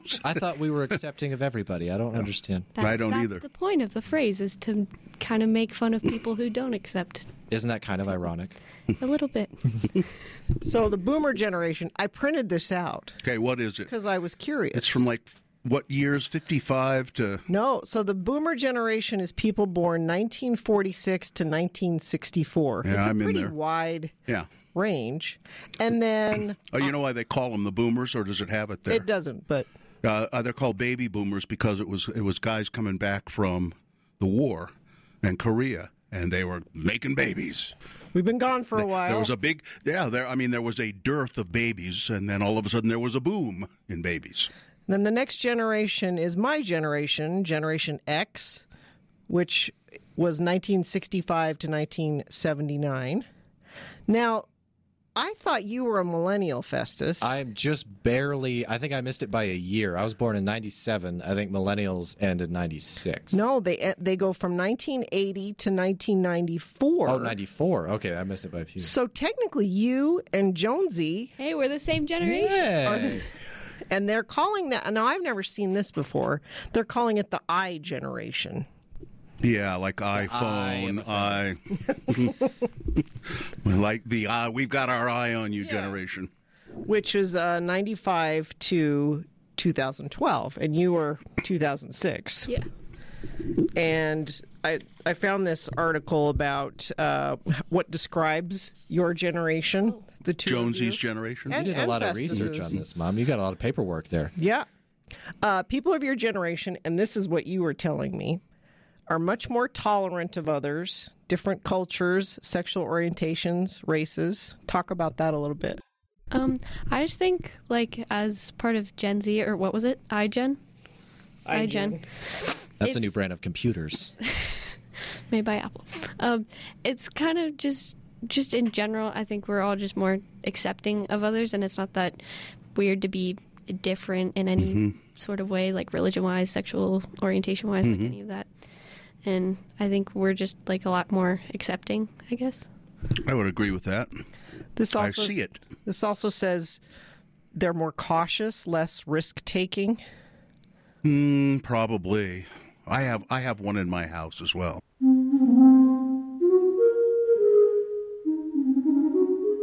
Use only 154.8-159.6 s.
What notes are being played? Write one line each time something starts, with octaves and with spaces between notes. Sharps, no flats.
C4
C#4
C4
A#3
C4
F4
F#4
A#4
A#4
G#4
D#4
C#4
C4
C#4
D#4
C#4
D#4
F#4
G#4